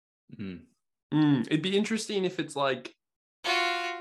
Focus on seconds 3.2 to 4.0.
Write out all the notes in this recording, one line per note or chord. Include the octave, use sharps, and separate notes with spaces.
F4 F#4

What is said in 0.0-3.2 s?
Mm. Mm, it'd be interesting if it's like,